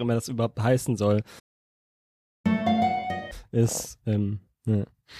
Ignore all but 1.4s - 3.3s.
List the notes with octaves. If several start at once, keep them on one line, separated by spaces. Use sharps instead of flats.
A3
F5
F#5
D#5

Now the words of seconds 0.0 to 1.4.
immer das überhaupt heißen soll,